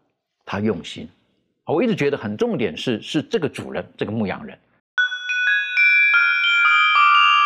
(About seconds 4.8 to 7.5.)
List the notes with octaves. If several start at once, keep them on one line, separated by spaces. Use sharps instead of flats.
F#6
D#7
G#6
D7
F6
G7
D#6
D6
F7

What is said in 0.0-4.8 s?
他用心。我一直觉得很重点是是这个主人，这个牧羊人，